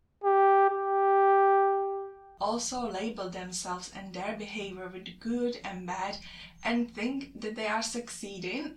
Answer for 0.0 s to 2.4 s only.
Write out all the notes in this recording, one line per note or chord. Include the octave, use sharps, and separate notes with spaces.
G4
G4